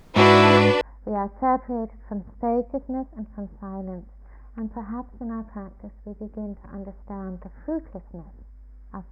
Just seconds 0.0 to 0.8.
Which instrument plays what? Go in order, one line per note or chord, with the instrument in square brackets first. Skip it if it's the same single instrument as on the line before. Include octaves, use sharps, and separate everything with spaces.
[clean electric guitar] G#2 [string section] D4 B4 [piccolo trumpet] E4 [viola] F#4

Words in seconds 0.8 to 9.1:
we are separated from spaciousness and from silence. And perhaps in our practice we begin to understand the fruitlessness of